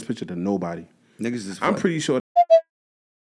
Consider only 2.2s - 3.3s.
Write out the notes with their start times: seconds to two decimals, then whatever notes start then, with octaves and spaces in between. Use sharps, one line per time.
2.36 F5
2.50 E5